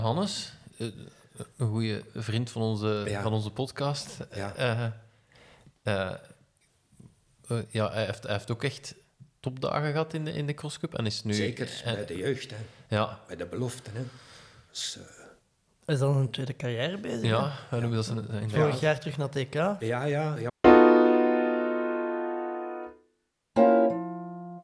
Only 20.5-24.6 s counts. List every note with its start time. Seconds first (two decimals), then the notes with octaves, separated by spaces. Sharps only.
20.64 B3 D#4 F4 F#4 A4
23.56 A#3 C4 C#4 E4 F4 G4
23.90 F3